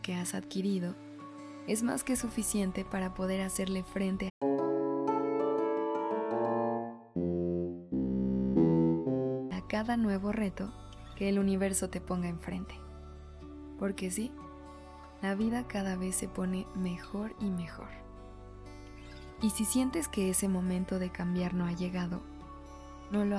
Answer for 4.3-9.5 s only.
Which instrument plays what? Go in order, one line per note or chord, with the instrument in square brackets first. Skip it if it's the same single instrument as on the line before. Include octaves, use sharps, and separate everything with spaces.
[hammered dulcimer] C#3
E4
A4
D5
E4
B5
A#4
A3
A#2
F4
[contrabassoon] F2
C2
E2
C3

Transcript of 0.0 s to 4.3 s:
que has adquirido es más que suficiente para poder hacerle frente